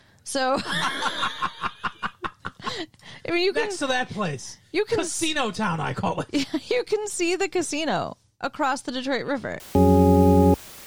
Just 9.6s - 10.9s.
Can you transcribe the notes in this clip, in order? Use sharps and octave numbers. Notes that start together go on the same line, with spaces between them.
F2 F#3 C#4 G#4